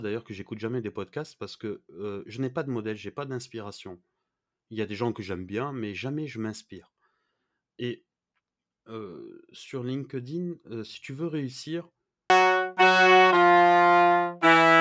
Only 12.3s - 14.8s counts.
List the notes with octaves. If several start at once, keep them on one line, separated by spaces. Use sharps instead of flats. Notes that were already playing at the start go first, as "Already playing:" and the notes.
Already playing: F#3 F#4
F#3 F#4
F3 F4
E3 E4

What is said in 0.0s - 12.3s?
d'ailleurs que j'écoute jamais des podcasts parce que euh, je n'ai pas de modèle, j'ai pas d'inspiration. Il y a des gens que j'aime bien, mais jamais je m'inspire. Et euh, sur LinkedIn, euh, si tu veux réussir,